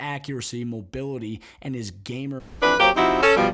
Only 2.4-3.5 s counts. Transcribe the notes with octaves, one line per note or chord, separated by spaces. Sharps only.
F2 E3 D4 B4
F#3 A#3 C4 G4
F3 C4 D#4 E4 F#4 G4
C#4 A4
B2 F3 G3